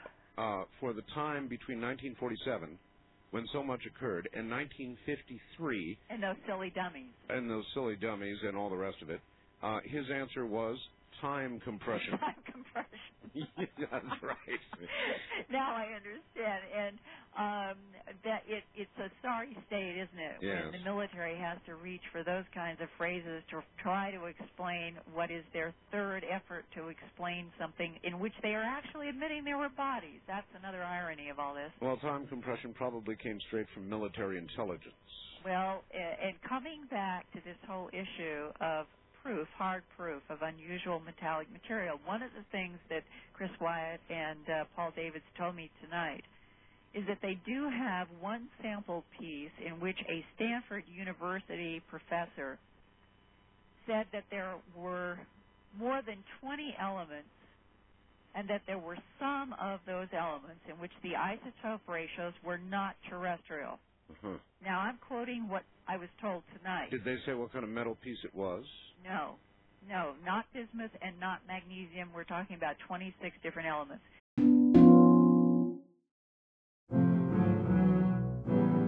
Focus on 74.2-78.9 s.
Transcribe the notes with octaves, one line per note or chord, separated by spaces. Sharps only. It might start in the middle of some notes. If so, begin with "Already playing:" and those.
B3 D4
F3 B3 C#4 D#4 F4
A1 C3 F3 A3 C4
D2 G#2 F3 F#3 A3
D2 B2 E3 F#3
B1
A2 C#3 E3 F#3 G3 B3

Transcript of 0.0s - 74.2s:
uh, for the time between 1947, when so much occurred, and 1953, And those silly dummies. and those silly dummies and all the rest of it, uh, his answer was time compression. Time compression. That's right. now I understand, and um, that it, it's a sorry state, isn't it? Yes. When the military has to reach for those kinds of phrases to try to explain what is their third effort to explain something in which they are actually admitting there were bodies. That's another irony of all this. Well, time compression probably came straight from military intelligence. Well, and coming back to this whole issue of proof, hard proof of unusual metallic material, one of the things that Chris Wyatt and uh, Paul Davids told me tonight is that they do have one sample piece in which a Stanford University professor said that there were more than 20 elements and that there were some of those elements in which the isotope ratios were not terrestrial. Uh-huh. Now I'm quoting what I was told tonight. Did they say what kind of metal piece it was? No, no, not bismuth and not magnesium. We're talking about 26 different elements.